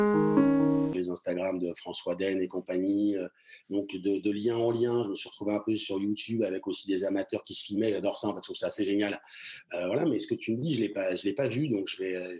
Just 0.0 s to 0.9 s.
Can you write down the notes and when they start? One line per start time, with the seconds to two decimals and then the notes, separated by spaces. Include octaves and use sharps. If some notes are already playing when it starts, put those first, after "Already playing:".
Already playing: G#3
0.14 D#3
0.37 C#4
0.59 D#3